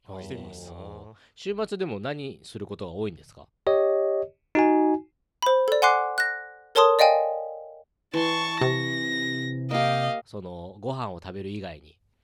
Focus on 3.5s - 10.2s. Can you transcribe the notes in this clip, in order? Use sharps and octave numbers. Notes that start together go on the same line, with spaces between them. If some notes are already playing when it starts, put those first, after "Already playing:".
G4 C#5 D#5
D#4 F#4 G#5
C5 B5
A4 D5
F#5 G#5 C6 D6 F#6 C7
F#6 A#6
A4 A#4 C#5 A5 C6 D#6
D5 D#5 F5 G5 G#5
E3 A5 C6 C#6
C3 C#6 A#6
A#3 G4 D#5 F5